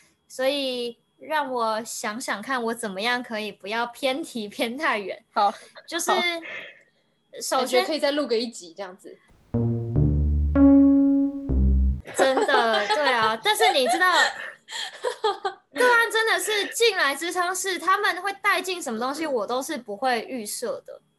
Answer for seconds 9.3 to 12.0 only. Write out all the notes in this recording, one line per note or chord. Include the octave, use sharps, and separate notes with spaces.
A#2
D2
C#4
C2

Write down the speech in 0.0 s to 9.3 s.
所以让我想想看，我怎么样可以不要偏题 偏太远。好，就是首先可以再录个一集这样子。